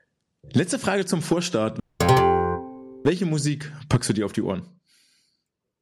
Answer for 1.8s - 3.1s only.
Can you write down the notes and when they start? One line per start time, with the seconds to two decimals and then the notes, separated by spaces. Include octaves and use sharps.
2.01 F2
2.09 C3
2.17 F2